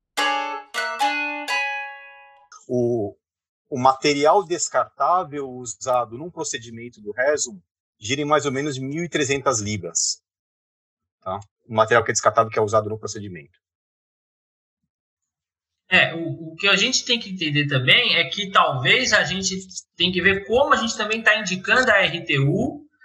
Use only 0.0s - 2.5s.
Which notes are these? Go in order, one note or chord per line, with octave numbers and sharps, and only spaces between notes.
D4 G#4 A4 C#5
A#3 E5 F#6
D4 G#5 C#6
C#5 G#5 B5